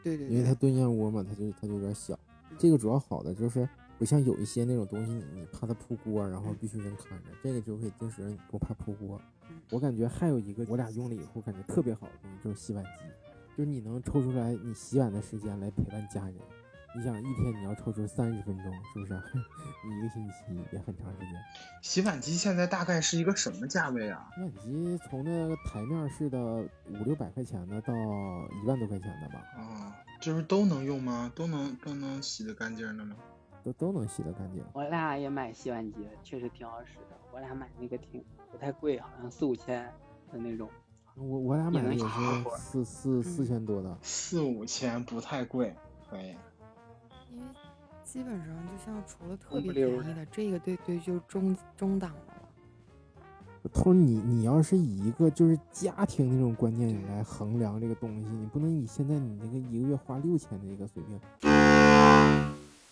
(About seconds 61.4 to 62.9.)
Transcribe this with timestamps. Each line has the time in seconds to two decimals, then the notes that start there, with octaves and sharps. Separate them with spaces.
61.45 D2